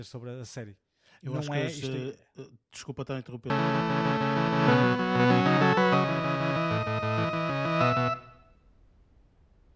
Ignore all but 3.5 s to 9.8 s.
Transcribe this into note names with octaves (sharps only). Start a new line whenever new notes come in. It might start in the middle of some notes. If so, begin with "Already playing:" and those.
Already playing: C#3 A3
E3
E3
C#3
C#3
C#3
E3
C#3
B2 B3
F#3
F#3
B2 B3
F#3 C#4
C#3 D#4
F#3 A4
F#3 B4
C#3 D#5
E3
C#3
E3
E3
A2
A2
A2
E3
E3
C#3
E3
B2 E5
B2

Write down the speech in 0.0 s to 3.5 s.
sobre a série. Eu não acho é, que é... desculpa estar a interromper,